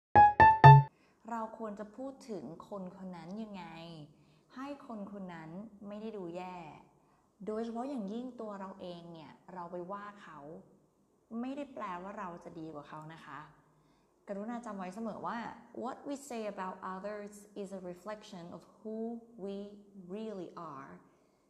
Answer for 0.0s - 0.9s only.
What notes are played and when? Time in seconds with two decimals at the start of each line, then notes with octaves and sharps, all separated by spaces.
0.16 G#5
0.40 A5
0.64 C#3 A5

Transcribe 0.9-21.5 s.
เราควรจะพูดถึงคนคนนั้นยังไงให้คนคนนั้นไม่ได้ดูแย่โดยเฉพาะอย่างยิ่งตัวเราเองเนี่ยเราไปว่าเขาไม่ได้แปลว่าเราจะดีกว่าเขานะคะกรุณาจำไว้เสมอว่า what we say about others is a reflection of who we really are